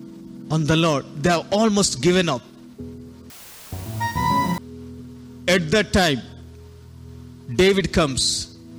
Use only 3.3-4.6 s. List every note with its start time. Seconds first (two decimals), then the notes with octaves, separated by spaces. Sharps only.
3.72 F#2
3.86 A2
4.00 A#5
4.15 D#2 B2 F#3 B5
4.29 D1 G#3 C#4
4.43 F3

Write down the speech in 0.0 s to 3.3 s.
on the Lord. They have almost given up.